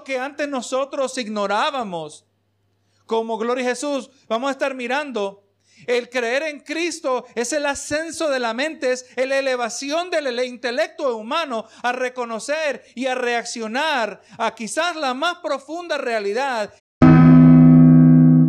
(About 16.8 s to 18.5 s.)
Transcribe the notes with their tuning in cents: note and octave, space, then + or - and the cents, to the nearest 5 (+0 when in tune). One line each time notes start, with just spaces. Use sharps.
D#3 +45 B3 +45